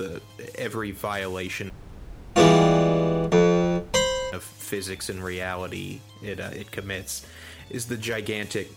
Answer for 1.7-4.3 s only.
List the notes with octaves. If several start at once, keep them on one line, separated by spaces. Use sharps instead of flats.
E3 G3 G#3 B3 F4
F2
C5 B5 C6